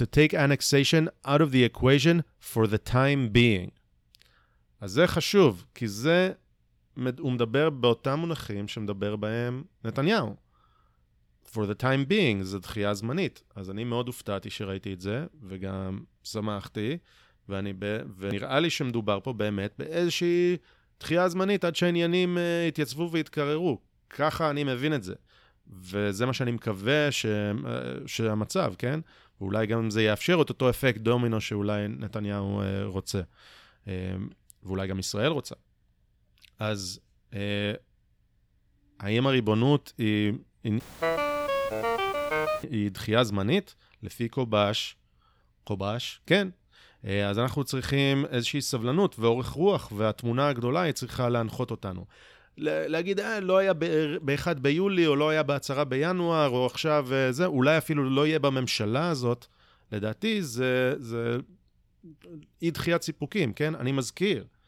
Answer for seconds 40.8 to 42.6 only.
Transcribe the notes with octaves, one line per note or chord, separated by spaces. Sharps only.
E3
D4
C#5
A2
A#3
G4
D4
D#3
D#5